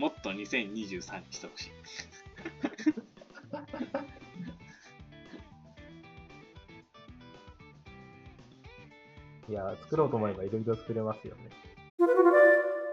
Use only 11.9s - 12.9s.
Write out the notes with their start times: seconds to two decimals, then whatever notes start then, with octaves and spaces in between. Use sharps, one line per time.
11.99 F4
12.07 B4
12.16 F#4
12.24 F4
12.32 D5